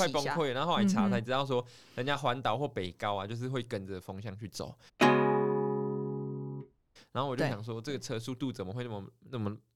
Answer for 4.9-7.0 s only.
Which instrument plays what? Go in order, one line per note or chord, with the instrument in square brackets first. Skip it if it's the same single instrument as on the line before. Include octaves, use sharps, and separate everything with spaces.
[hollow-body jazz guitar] C#3 G#3 B3 F#4 D#5